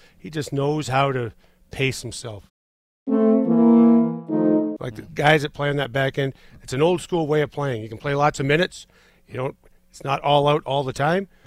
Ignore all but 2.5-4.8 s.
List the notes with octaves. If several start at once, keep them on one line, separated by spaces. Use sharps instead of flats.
A3 C4
E3 A#3
D#3 F3 A3 D#4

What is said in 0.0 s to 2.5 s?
He just knows how to pace himself.